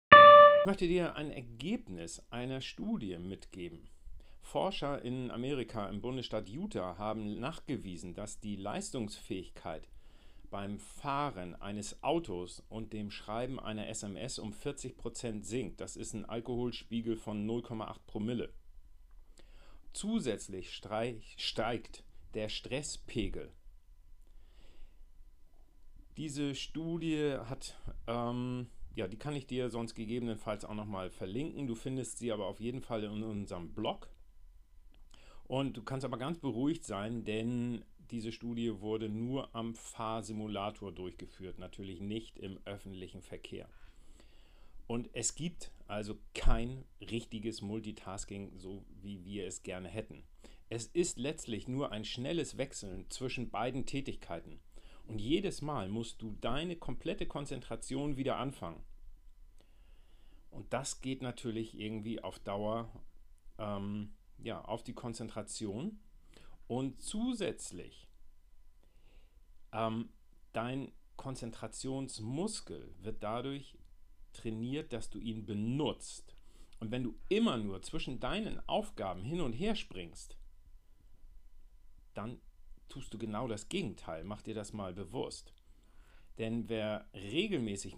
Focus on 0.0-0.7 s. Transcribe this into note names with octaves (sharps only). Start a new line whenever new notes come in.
D5